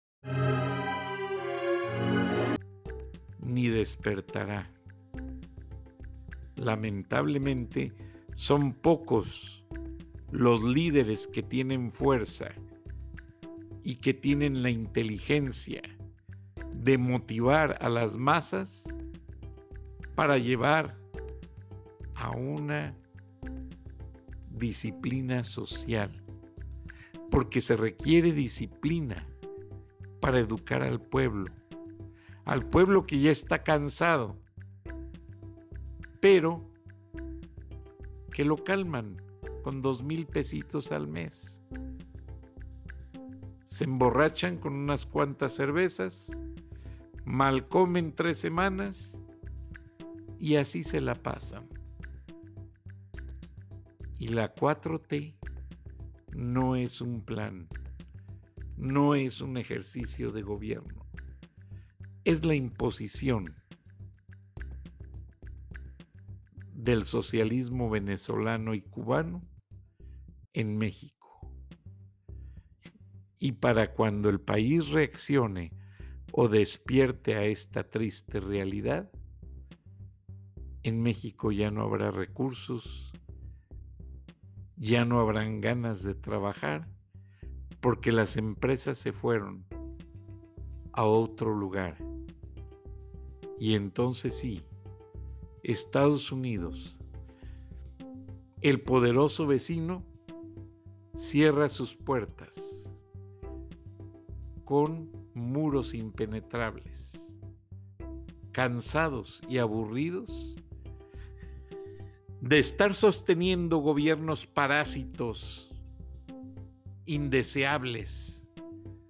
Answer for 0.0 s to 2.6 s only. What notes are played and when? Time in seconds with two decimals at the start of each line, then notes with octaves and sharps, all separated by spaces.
0.22 F#2 C3 G#4 D#5 E6 G6
0.53 G5 B5
0.99 G4
1.33 F4 C#5
1.82 F#2 A#2 G#4 F#6
2.20 B3 D4 F4 F#4 G#4 D#5